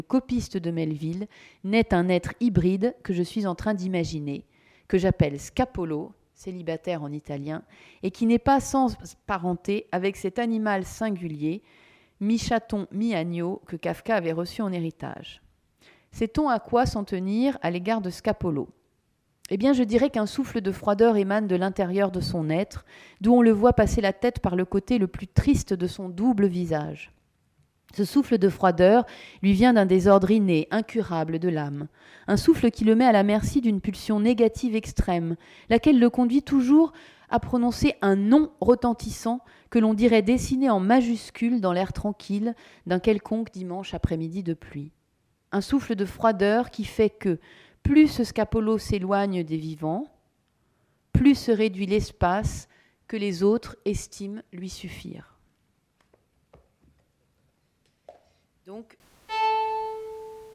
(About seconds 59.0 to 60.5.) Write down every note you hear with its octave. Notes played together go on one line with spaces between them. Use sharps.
A4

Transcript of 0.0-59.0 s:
copiste de Melville naît un être hybride que je suis en train d'imaginer, que j'appelle Scapolo, célibataire en italien, et qui n'est pas sans parenté avec cet animal singulier, mi-chaton, mi-agneau, que Kafka avait reçu en héritage. Sait-on à quoi s'en tenir à l'égard de Scapolo? Eh bien, je dirais qu'un souffle de froideur émane de l'intérieur de son être, d'où on le voit passer la tête par le côté le plus triste de son double visage. Ce souffle de froideur lui vient d'un désordre inné, incurable de l'âme, un souffle qui le met à la merci d'une pulsion négative extrême, laquelle le conduit toujours à prononcer un nom retentissant que l'on dirait dessiné en majuscule dans l'air tranquille d'un quelconque dimanche après-midi de pluie. Un souffle de froideur qui fait que, plus ce scapolo s'éloigne des vivants, plus se réduit l'espace que les autres estiment lui suffire. Donc,